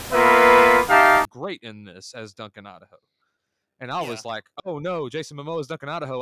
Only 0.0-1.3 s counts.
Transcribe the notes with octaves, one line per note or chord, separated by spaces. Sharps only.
A#3 B3 F4 B4 E5
D#4 G4 E5 F5 A5